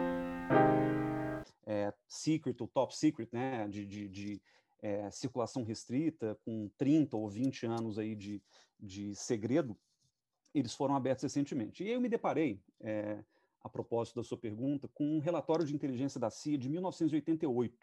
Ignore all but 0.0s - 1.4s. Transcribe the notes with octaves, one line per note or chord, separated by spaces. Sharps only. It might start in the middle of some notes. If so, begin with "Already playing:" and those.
Already playing: F3 C4
C3 D#3 G#3 D#4 G4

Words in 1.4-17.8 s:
é, secret ou top secret, né? de, de, de é, circulação restrita, com 30 ou 20 anos aí de, de segredo, eles foram abertos recentemente. E eu me deparei, é, a propósito da sua pergunta, com um relatório de inteligência da CIA de 1988,